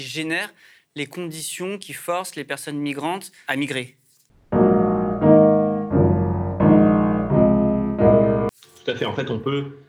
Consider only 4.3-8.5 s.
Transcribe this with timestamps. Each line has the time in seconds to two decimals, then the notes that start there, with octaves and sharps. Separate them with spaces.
4.52 A#1 G#2 F#3 A#3
5.21 G#2 D#3 A#3 D#4
5.90 G#1 F#2 C#3 F3
6.60 A#1 G#2 D#3 G#3 D#4
7.30 C#2 C3 F3 G#3
7.98 C2 A#2 G#3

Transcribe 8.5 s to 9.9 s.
Tout à fait. En fait, on peut,